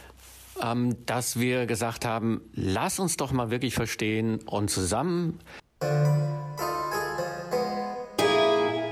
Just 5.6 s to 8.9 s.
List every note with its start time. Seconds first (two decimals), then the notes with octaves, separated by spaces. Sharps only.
5.82 D3 F3
6.05 B5
6.58 D#4 F4 A4 B5
6.92 G#4 A4 G#5
7.18 F3
7.52 G#3 B3
8.18 A#2 E4 G#4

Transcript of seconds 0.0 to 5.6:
ähm, dass wir gesagt haben, lass uns doch mal wirklich verstehen und zusammen